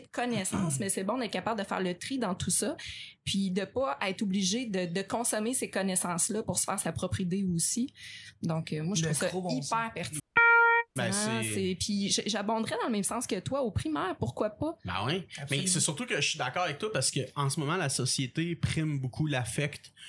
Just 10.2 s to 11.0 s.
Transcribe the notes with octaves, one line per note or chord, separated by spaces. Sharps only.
A#4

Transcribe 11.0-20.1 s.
Ben, c'est- c'est puis j'abonderais dans le même sens que toi au primaire, pourquoi pas? Ben oui. Mais c'est surtout que je suis d'accord avec toi parce que en ce moment la société prime beaucoup l'affect